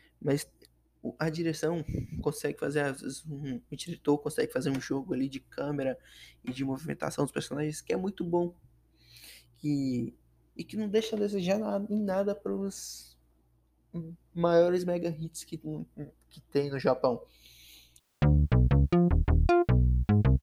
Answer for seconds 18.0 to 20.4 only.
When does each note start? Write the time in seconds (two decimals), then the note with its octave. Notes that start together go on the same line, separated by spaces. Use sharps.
18.22 D2
18.52 B1
18.71 C#2
18.93 F3
19.11 D#1
19.28 D#1
19.49 F4
19.69 B1
20.09 G#2
20.25 C2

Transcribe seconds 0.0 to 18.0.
Mas a direção consegue fazer, um, o diretor consegue fazer um jogo ali de câmera e de movimentação dos personagens que é muito bom. Que, e que não deixa a desejar em nada para os maiores mega hits que, que tem no Japão.